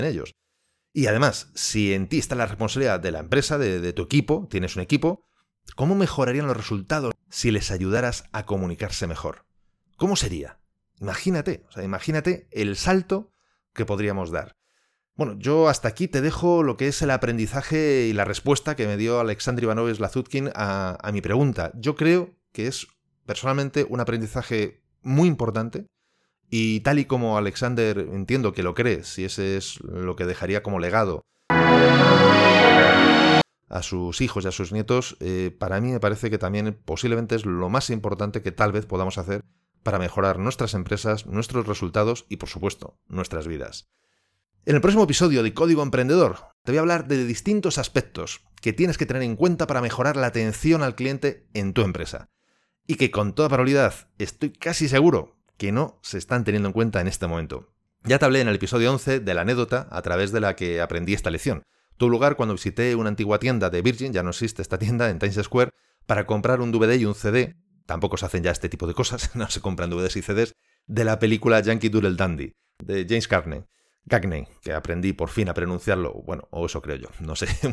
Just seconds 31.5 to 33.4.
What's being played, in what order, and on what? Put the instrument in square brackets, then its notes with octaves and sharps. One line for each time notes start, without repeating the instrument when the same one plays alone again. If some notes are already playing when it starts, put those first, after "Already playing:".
Already playing: [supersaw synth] E2 C#3 E3 B3 B4
B4
G#2 F#3 C#4
D#5
F#2 D#3 A#3 C#4 F#5
F#5